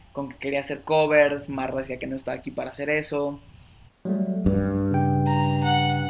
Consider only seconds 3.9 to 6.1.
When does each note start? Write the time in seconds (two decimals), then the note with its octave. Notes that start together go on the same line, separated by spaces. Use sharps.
4.05 F#3 G3 A3
4.46 A#1 G2
4.91 C#3 G5
5.27 A#5
5.64 F#5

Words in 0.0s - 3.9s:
con que quería hacer covers, Marr decía que no estaba aquí para hacer eso.